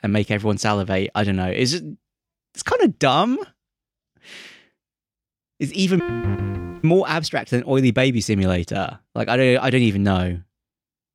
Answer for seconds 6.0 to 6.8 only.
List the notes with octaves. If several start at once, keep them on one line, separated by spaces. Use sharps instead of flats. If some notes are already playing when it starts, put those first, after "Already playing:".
Already playing: F4
A#2
G2
G2
F2